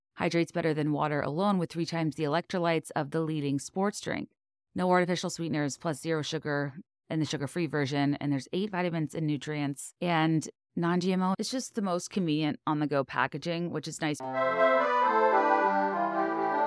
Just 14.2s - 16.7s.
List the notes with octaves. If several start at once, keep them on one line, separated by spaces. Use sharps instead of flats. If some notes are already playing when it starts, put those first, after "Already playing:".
Already playing: C3
C5 E5
F2
C5 E5
B3
B4 D5
A2 A4 C5
D4 G4 B4
G3 G4
E3 F4
G4
A2
G4
D4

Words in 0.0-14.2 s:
hydrates better than water alone with three times the electrolytes of the leading sports drink. No artificial sweeteners plus zero sugar in the sugar free version. And there's eight vitamins and nutrients. And non GMO is just the most convenient on the go packaging, which is nice